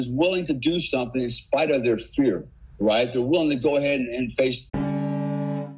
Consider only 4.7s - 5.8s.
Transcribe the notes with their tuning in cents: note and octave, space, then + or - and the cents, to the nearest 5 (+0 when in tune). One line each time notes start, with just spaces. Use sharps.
D3 -20 G3 +10 C#4 +0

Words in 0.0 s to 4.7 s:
is willing to do something in spite of their fear, right? They're willing to go ahead and, face,